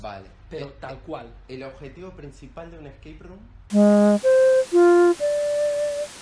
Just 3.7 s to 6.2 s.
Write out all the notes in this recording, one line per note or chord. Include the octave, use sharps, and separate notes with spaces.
G#3
C5
F4
D5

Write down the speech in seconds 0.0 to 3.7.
Vale. Pero tal cual. ¿El objetivo principal de un escape room